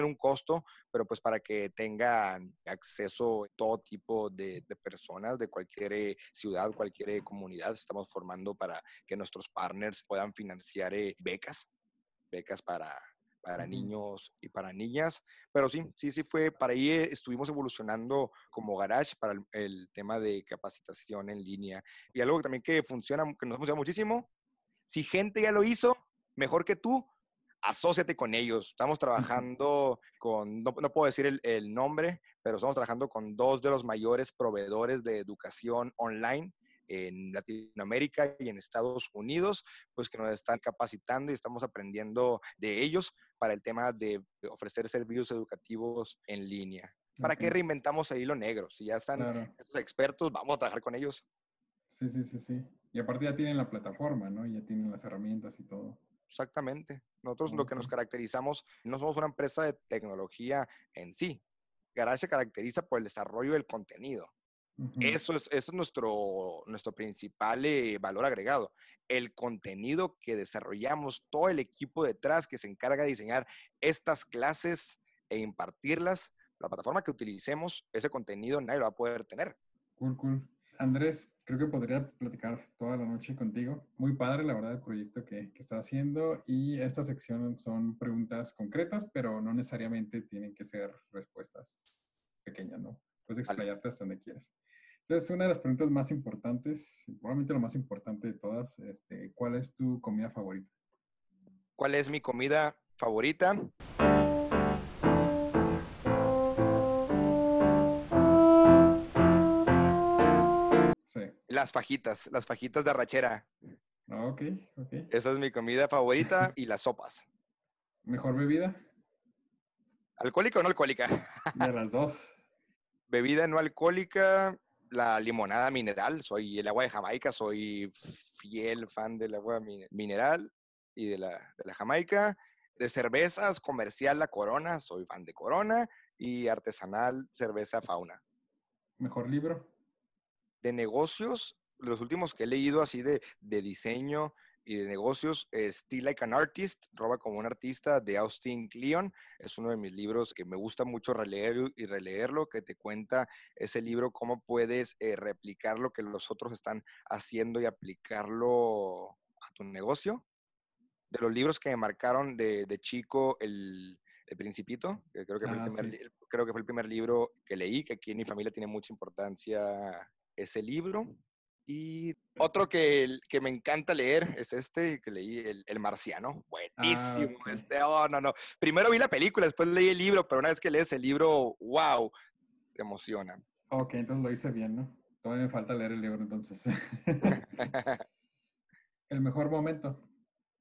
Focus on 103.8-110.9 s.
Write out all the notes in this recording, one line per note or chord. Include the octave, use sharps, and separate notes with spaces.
D2 D3 G3 D4
D2 D3 G3
F1 E2 E3 A3 D4
F1 E2 E3 A3
A1 A2 E3 C4
A1 A2 E3 C4
D2 D3 G3 D4
D2 D3 G3
F1 F2 C3 E3 E4
F1 F2 C3 E3
F1 F2 C3 F3 E4
F1 F2 C3 F3 F4
F2 D3 F3 A#3 E4
D3 F3 A#3 E4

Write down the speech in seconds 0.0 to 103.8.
un costo, pero pues para que tengan acceso todo tipo de, de personas de cualquier eh, ciudad, cualquier eh, comunidad. Estamos formando para que nuestros partners puedan financiar eh, becas, becas para, para niños y para niñas. Pero sí, sí, sí fue, para ahí eh, estuvimos evolucionando como garage para el, tema de capacitación en línea. Y algo también que funciona, que nos funciona muchísimo, si gente ya lo hizo mejor que tú, asóciate con ellos. Estamos trabajando con, no, no puedo decir el, el, nombre, pero estamos trabajando con dos de los mayores proveedores de educación online en Latinoamérica y en Estados Unidos, pues que nos están capacitando y estamos aprendiendo de ellos para el tema de ofrecer servicios educativos en línea. ¿Para qué reinventamos el hilo negro? Si ya están expertos, vamos a trabajar con ellos. Sí, sí, sí, sí. Y aparte ya tienen la plataforma, ¿no? Ya tienen las herramientas y todo. Exactamente. Nosotros lo que nos caracterizamos, no somos una empresa de tecnología en sí. Garage se caracteriza por el desarrollo del contenido. Eso es, eso es nuestro, nuestro principal eh, valor agregado. El contenido que desarrollamos, todo el equipo detrás que se encarga de diseñar estas clases e impartirlas, la plataforma que utilicemos, ese contenido nadie lo va a poder tener. Cool, cool. Andrés, creo que podría platicar toda la noche contigo. Muy padre, la verdad, el proyecto que, que estás haciendo. Y esta sección son preguntas concretas, pero no necesariamente tienen que ser respuestas pequeñas, ¿no? Puedes explayarte hasta donde quieras. Entonces, una de las preguntas más importantes, probablemente lo más importante de todas, este, ¿cuál es tu comida favorita? ¿Cuál es mi comida favorita?